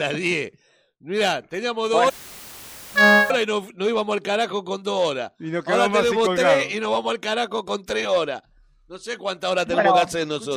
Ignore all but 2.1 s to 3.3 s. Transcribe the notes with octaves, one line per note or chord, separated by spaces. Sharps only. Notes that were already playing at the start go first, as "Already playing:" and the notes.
G#3 C#5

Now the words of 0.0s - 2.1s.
Las 10. Mira, teníamos dos Bueno.